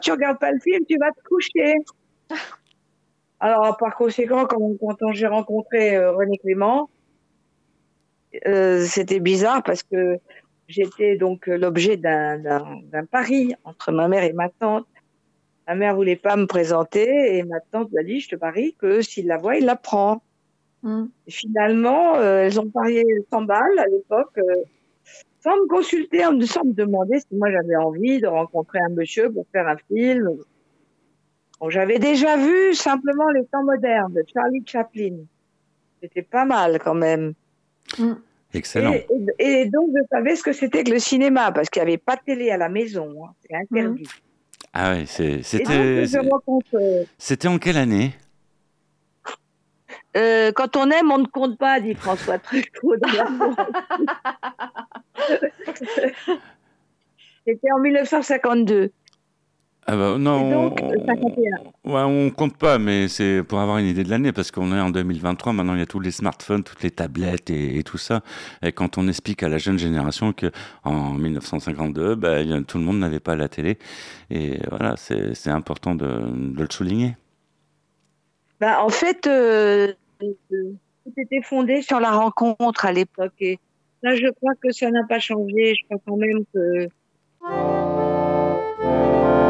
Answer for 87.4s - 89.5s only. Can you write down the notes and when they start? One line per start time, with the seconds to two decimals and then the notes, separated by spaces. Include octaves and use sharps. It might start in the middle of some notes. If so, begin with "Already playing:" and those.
87.43 F4
87.49 F2 D3 F3 G4
87.65 G4
87.97 A4
88.78 D2 C3 F3 A4
89.00 G4
89.11 G4
89.21 F4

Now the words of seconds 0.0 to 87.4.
tu regardes pas le film, tu vas te coucher. Alors par conséquent, quand, j'ai rencontré euh, René Clément, euh, c'était bizarre parce que j'étais donc euh, l'objet d'un pari entre ma mère et ma tante. Ma mère voulait pas me présenter et ma tante m'a dit je te parie que s'il la voit, il la prend. Hmm. Et finalement, euh, elles ont parié 100 balles à l'époque, euh, sans me consulter, sans me demander si moi j'avais envie de rencontrer un monsieur pour faire un film. Bon, j'avais déjà vu simplement les temps modernes de Charlie Chaplin. C'était pas mal quand même. Excellent. Et, et- et donc, je savais ce que c'était que le cinéma, parce qu'il n'y avait pas de télé à la maison. hein. C'est interdit. Ah donc, c'était. euh, C'était en quelle année? Euh, quand on aime, on ne compte pas, dit François Truffaut. C'était en 1952. Ah bah, non, donc, on, euh, 51. ouais, on compte pas, mais c'est pour avoir une idée de l'année, parce qu'on est en 2023, maintenant il y a tous les smartphones, toutes les tablettes et, et tout ça. Et quand on explique à la jeune génération que en 1952, bah, tout le monde n'avait pas la télé, et voilà, c'est important de, de le souligner. Ben, en fait, euh, tout était fondé sur la rencontre à l'époque. Et là, je crois que ça n'a pas changé. Je crois quand même que